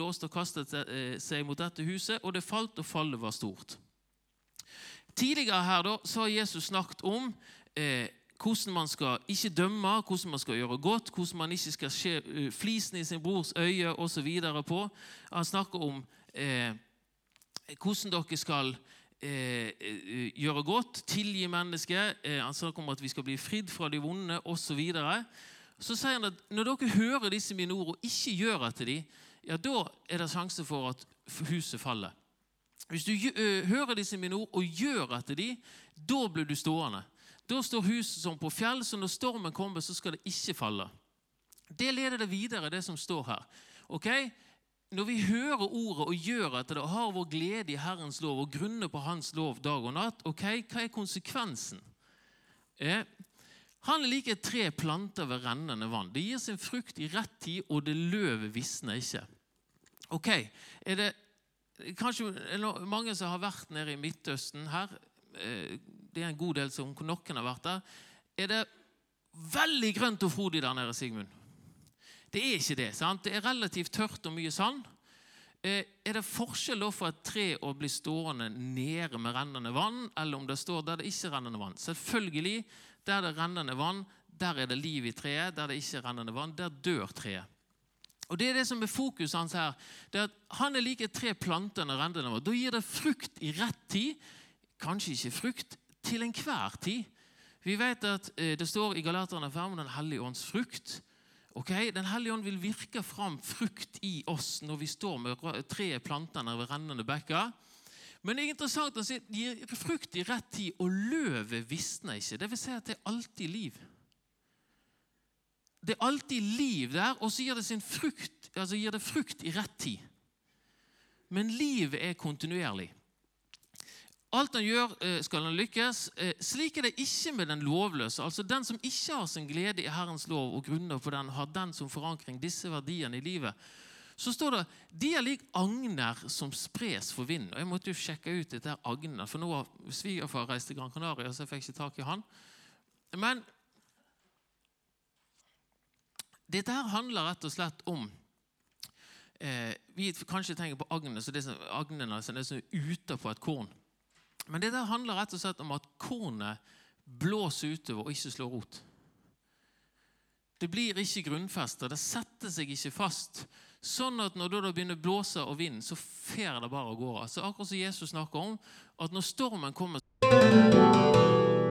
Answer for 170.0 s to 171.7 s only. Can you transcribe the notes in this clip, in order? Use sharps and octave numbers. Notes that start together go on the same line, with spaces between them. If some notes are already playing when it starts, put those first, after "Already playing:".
C4
B2 B3
A3
G3
E3 G3 B3 F#4 A4
D3
B2 E3